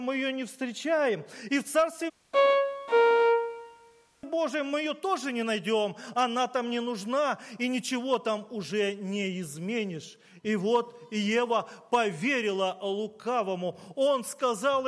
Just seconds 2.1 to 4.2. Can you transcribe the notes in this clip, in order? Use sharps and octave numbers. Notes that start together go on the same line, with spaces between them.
C#5
A#4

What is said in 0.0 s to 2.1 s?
мы ее не встречаем. И в Царстве